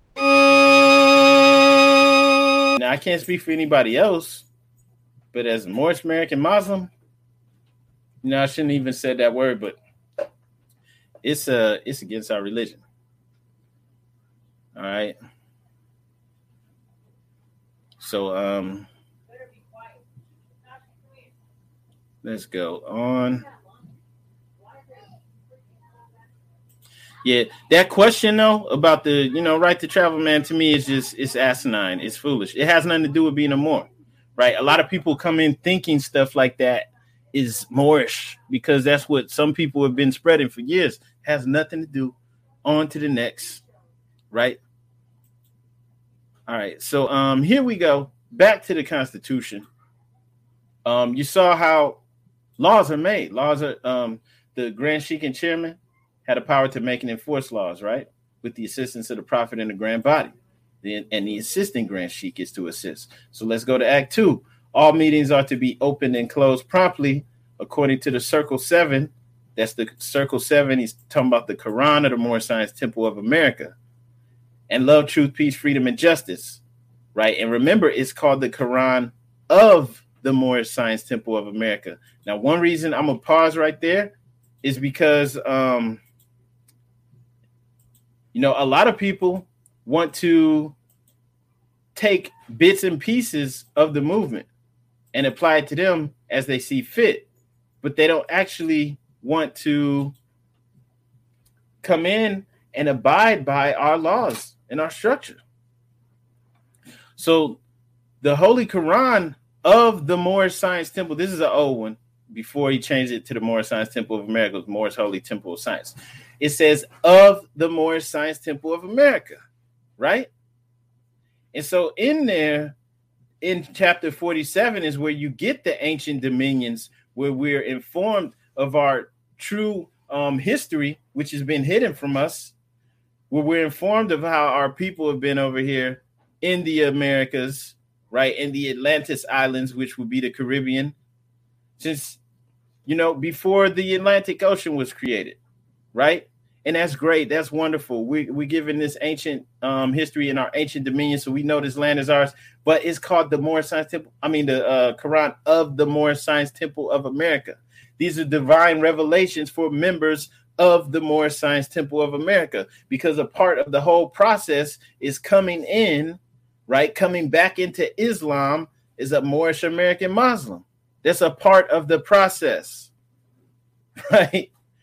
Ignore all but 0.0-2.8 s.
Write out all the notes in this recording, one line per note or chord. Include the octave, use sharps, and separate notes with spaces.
C#4 D#6